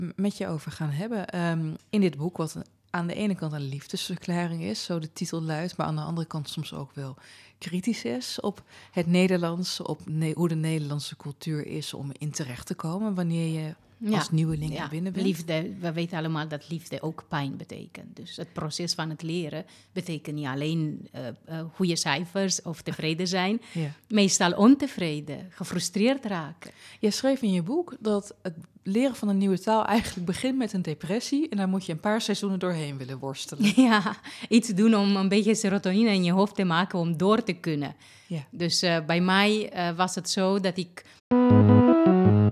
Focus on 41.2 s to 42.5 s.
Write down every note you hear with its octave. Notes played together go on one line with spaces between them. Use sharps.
B3
G#2
B3
E4
F#3
G#2